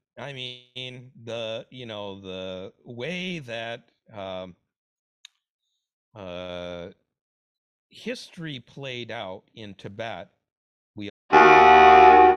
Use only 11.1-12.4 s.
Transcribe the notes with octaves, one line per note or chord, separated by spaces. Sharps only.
D#2 F#4